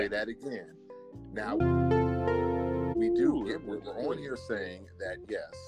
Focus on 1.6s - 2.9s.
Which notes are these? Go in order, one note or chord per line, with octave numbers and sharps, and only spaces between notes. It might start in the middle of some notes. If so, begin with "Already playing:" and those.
Already playing: E2 C3 C4 F4
A4
A#4